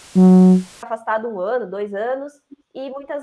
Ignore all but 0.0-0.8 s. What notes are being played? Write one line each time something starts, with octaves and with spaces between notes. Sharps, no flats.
F#3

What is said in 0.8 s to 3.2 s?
afastado um ano, dois anos, e muitas